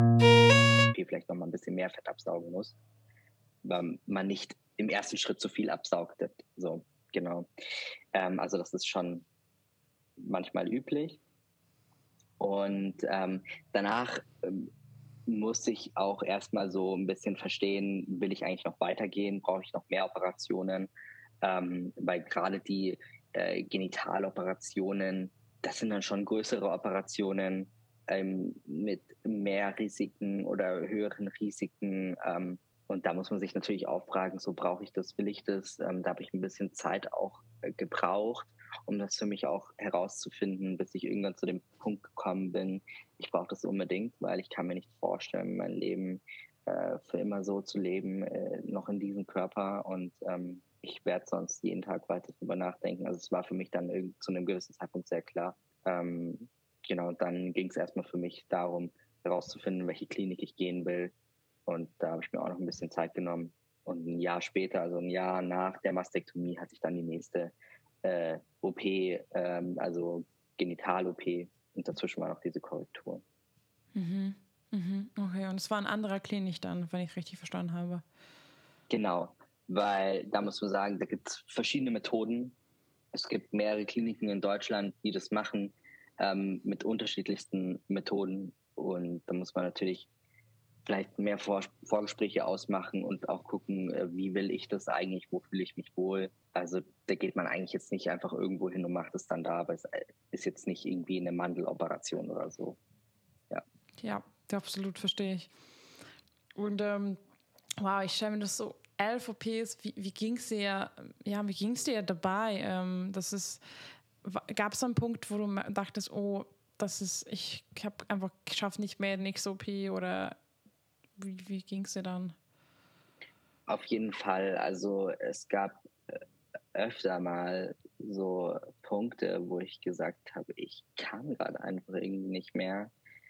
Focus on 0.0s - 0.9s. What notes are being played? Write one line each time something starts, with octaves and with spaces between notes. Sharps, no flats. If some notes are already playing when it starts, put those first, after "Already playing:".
Already playing: A#2
A#4
C#5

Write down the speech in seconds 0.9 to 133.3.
vielleicht noch mal ein bisschen mehr Fett absaugen muss, weil man nicht im ersten Schritt zu viel absaugt. So, genau. Ähm, also das ist schon manchmal üblich. Und ähm, danach ähm, muss ich auch erstmal so ein bisschen verstehen, will ich eigentlich noch weitergehen, brauche ich noch mehr Operationen, ähm, weil gerade die äh, Genitaloperationen, das sind dann schon größere Operationen ähm, mit mehr Risiken oder höheren Risiken. Ähm, und da muss man sich natürlich auch fragen, so brauche ich das, will ich das? Ähm, da habe ich ein bisschen Zeit auch äh, gebraucht, um das für mich auch herauszufinden, bis ich irgendwann zu dem Punkt gekommen bin, ich brauche das unbedingt, weil ich kann mir nicht vorstellen, mein Leben äh, für immer so zu leben, äh, noch in diesem Körper. Und ähm, ich werde sonst jeden Tag weiter drüber nachdenken. Also es war für mich dann zu einem gewissen Zeitpunkt sehr klar. Ähm, genau, dann ging es erstmal für mich darum, herauszufinden, welche Klinik ich gehen will, und da habe ich mir auch noch ein bisschen Zeit genommen. Und ein Jahr später, also ein Jahr nach der Mastektomie, hatte ich dann die nächste äh, OP, ähm, also Genital-OP. Und dazwischen war noch diese Korrektur. Mhm. Mhm. Okay, und es war ein anderer Klinik dann, wenn ich richtig verstanden habe. Genau, weil da muss man sagen, da gibt es verschiedene Methoden. Es gibt mehrere Kliniken in Deutschland, die das machen, ähm, mit unterschiedlichsten Methoden. Und da muss man natürlich vielleicht mehr Vor Vorgespräche ausmachen und auch gucken, äh, wie will ich das eigentlich, wo fühle ich mich wohl. Also da geht man eigentlich jetzt nicht einfach irgendwo hin und macht es dann da, aber es äh, ist jetzt nicht irgendwie eine Mandeloperation oder so. Ja, ja absolut verstehe ich. Und ähm, wow, ich stelle mir das so elf OPs, wie, wie ging es dir, ja, wie ging es dir dabei? Ähm, das ist gab es einen Punkt, wo du dachtest, oh, das ist, ich habe einfach geschafft nicht mehr nächste OP oder wie, wie ging es dir dann? Auf jeden Fall. Also es gab äh, öfter mal so Punkte, wo ich gesagt habe, ich kann gerade einfach irgendwie nicht mehr.